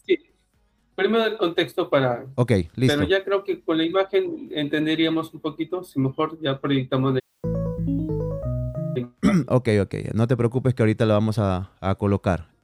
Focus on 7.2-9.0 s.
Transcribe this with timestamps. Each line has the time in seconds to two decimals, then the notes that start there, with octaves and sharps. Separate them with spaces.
7.44 A1 A2 E3 B4
7.55 C#5
7.66 B4
7.77 A1 G#2 E3
7.87 C#4
7.99 D#4
8.09 G#1 G#2 D#3 A4
8.20 B4
8.31 C#5
8.42 B1 B2 D#5
8.75 C#3 E3 D#5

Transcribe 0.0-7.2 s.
primero el contexto para... Ok, listo. Pero ya creo que con la imagen entenderíamos un poquito, si mejor ya proyectamos la